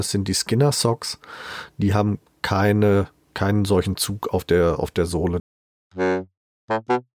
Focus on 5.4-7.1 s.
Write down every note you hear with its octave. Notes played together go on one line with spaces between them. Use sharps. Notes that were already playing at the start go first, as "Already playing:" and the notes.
F#2
A2
B2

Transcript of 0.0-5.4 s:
Das sind die Skinner Socks. Die haben keine, keinen solchen Zug auf der, auf der Sohle.